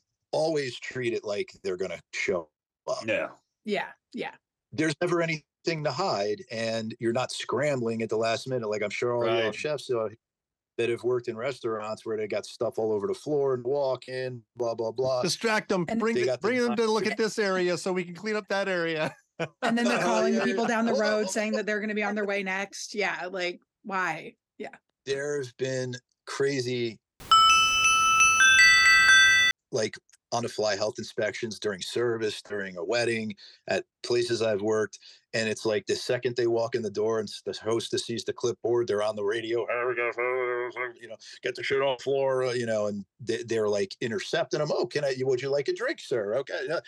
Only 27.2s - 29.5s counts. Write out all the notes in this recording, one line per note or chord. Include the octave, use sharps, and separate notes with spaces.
E6
E7
E7
E7
G6
B6
B6
G6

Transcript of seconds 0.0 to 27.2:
always treat it like they're going to show up, Yeah. Yeah. Yeah. there's never anything to hide, and you're not scrambling at the last minute. Like I'm sure all your Right. chefs uh, that have worked in restaurants where they got stuff all over the floor and walk in, blah blah blah. Distract them. And- bring the- bring them to look at this area so we can clean up that area. And then they're calling the yeah. people down the road saying that they're going to be on their way next. Yeah. Like, why? Yeah. There's been crazy,